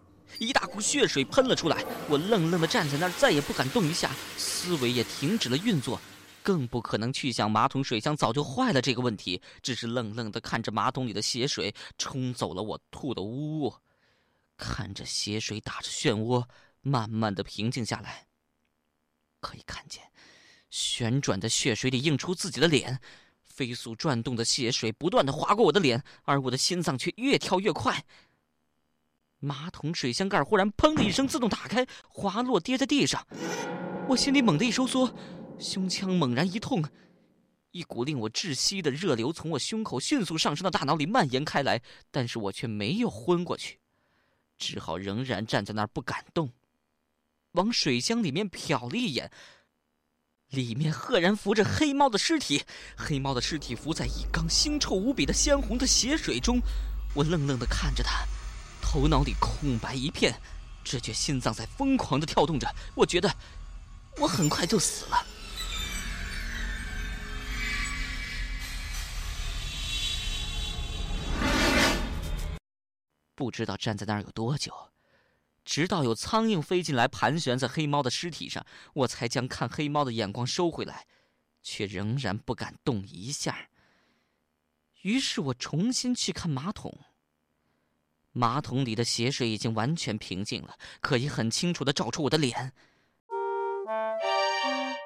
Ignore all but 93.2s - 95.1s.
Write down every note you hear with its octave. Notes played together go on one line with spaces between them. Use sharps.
G4 A#4
A3 E5
G4 D5 G5 A#5
C4 C#5